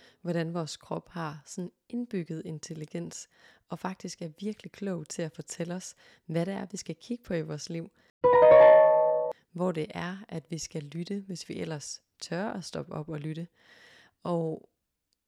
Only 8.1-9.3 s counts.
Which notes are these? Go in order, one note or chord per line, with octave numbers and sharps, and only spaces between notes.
B4
A#5
D#5
C#5
A5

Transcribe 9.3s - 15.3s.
hvor det er, at vi skal lytte, hvis vi ellers tør at stoppe op og lytte. Og